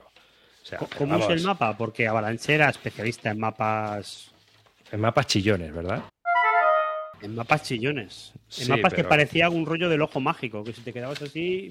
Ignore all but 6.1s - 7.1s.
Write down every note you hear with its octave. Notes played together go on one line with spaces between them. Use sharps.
F5
B5
A4
F5
D#5